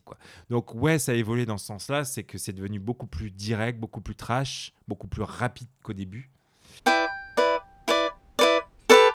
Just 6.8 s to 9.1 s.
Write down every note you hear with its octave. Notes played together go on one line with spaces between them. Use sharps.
E4 B4 D5 G5
E4 B4 D5
E4 B4 D5
E4 B4 D5
G4 A4 B4 D5 A5